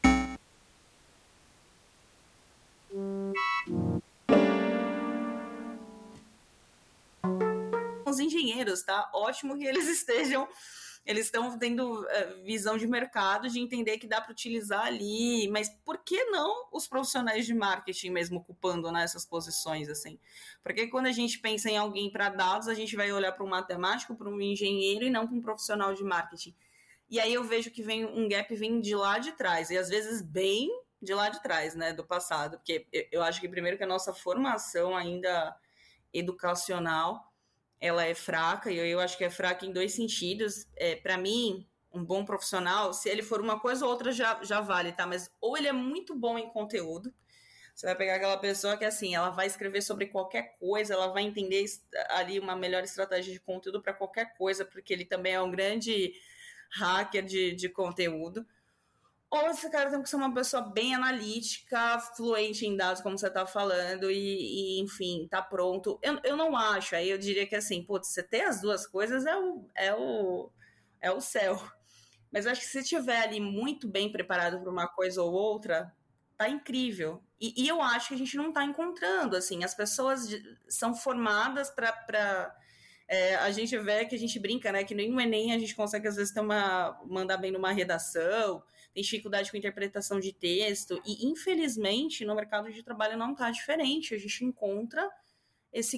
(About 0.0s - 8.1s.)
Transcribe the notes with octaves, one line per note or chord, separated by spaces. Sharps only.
B1 C4 C#7
G3
B5 C#6 E6
F#2 A#2 D#3 F3
G3 A3 A#3 C#4 D4
F#3
A4
A#4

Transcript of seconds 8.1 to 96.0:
os engenheiros, tá? Ótimo que eles estejam, eles estão tendo uh, visão de mercado, de entender que dá para utilizar ali, mas por que não os profissionais de marketing mesmo ocupando né, posições, assim? Porque quando a gente pensa em alguém para dados, a gente vai olhar para um matemático, para um engenheiro e não para um profissional de marketing. E aí eu vejo que vem um gap vem de lá de trás, e às vezes bem de lá de trás, né, do passado, porque eu acho que primeiro que a nossa formação ainda educacional, ela é fraca, e eu acho que é fraca em dois sentidos. É, para mim, um bom profissional, se ele for uma coisa ou outra já, já vale, tá? Mas ou ele é muito bom em conteúdo, você vai pegar aquela pessoa que, assim, ela vai escrever sobre qualquer coisa, ela vai entender ali uma melhor estratégia de conteúdo para qualquer coisa, porque ele também é um grande hacker de, de conteúdo. Ou esse cara tem que ser uma pessoa bem analítica, fluente em dados, como você está falando, e, e, enfim, tá pronto. Eu, eu não acho, aí eu diria que assim, putz, você ter as duas coisas é o, é o, é o céu. Mas acho que se tiver ali muito bem preparado para uma coisa ou outra, tá incrível. E, e, eu acho que a gente não está encontrando, assim, as pessoas são formadas para é, a gente vê que a gente brinca, né? Que nem no Enem a gente consegue, às vezes, ter uma, mandar bem numa redação, tem dificuldade com interpretação de texto, e infelizmente no mercado de trabalho não está diferente. A gente encontra esse